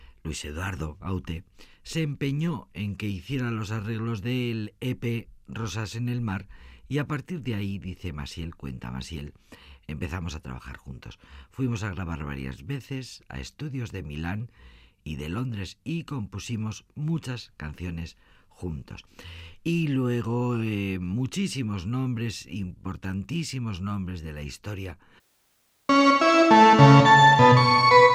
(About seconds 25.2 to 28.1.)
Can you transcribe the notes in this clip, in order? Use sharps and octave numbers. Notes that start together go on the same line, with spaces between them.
C#4
E4
A3
C#3
A5
B2
C#6
B4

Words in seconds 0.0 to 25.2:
Luis Eduardo Aute, se empeñó en que hiciera los arreglos del EP Rosas en el Mar y a partir de ahí, dice Masiel, cuenta Masiel, empezamos a trabajar juntos. Fuimos a grabar varias veces a estudios de Milán y de Londres y compusimos muchas canciones juntos. Y luego eh, muchísimos nombres, importantísimos nombres de la historia